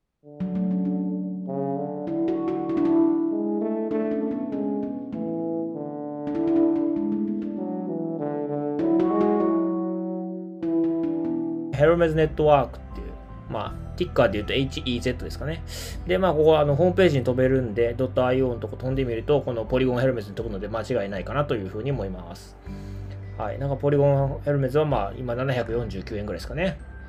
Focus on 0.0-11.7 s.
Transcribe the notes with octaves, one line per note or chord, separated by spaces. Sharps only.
D3
F#3
A3
C#4
D4
C#3
D3
D3 E4
F#4
F#4
E4
D4
E4
G#3
A3
A3 D4
C#4
A3
B3
G#3 C#4
B3
E3 A3
D3
D4
E4
E4
D4
D4
G#3
A3
B3
D4
F#3
E3
D3
D3
F#3 E4
F#4
G#3
F#4
F#3 E4
E3 E4
E4
D4
B3